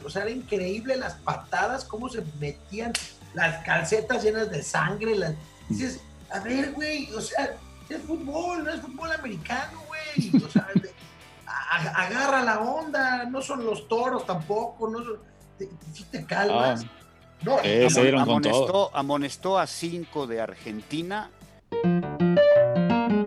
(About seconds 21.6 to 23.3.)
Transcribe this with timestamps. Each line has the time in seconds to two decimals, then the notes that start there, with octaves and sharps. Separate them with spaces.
21.72 A#4
21.83 F3
22.02 D2
22.20 F3
22.37 D5
22.55 B2
22.75 F3
22.90 A#3
23.10 G#3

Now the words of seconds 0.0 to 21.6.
O sea, era increíble las patadas, cómo se metían las calcetas llenas de sangre. Las... Dices, a ver, güey, o sea, es fútbol, no es fútbol americano, güey. O sea, agarra la onda, no son los toros tampoco, no son, si te calmas. Ah, no, amonestó, amonestó a cinco de Argentina